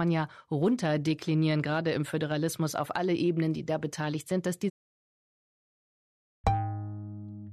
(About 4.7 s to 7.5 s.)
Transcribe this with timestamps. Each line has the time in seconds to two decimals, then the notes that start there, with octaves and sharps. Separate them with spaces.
6.47 G#2 G5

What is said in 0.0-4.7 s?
man ja runterdeklinieren, gerade im Föderalismus auf alle Ebenen, die da beteiligt sind, dass die